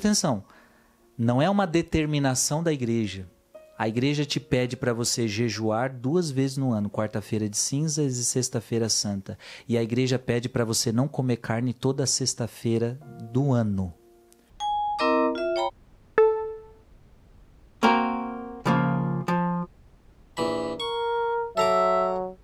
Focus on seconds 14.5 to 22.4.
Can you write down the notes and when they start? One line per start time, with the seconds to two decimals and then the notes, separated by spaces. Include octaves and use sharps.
14.60 G#5
14.99 C4 E4 A#4 D#5 A#5 D6
15.35 F4 E5
15.56 C#5 G5 A#5 B5
16.18 A4
17.83 A#3 C4 F#4 A#4
18.66 C#3 F3 A#3
19.28 F3
20.37 A#1 E3 B5
20.80 A#4 C#6
21.57 F#3 A4 E5 A#5 D6